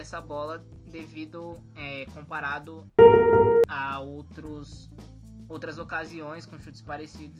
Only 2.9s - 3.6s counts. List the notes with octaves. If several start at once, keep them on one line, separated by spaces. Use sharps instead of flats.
A#4
A#4
A#4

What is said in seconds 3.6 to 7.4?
a outros outras ocasiões com chutes parecidos